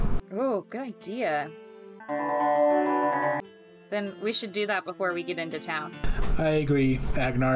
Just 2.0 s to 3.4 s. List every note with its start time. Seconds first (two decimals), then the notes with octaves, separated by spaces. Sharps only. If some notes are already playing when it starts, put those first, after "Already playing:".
Already playing: A3
2.09 D3
2.19 E3
2.29 D3
2.40 D3
2.55 D3
2.70 F#3
2.81 F#3
2.86 E3
3.02 D3
3.12 C#3
3.22 D3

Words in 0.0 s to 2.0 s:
Oh, good idea.